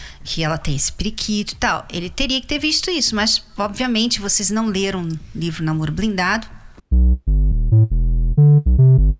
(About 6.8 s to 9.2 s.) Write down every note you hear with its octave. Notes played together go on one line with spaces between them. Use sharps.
B1
G1
D#1
A2
E1
D3
B1
C3
G1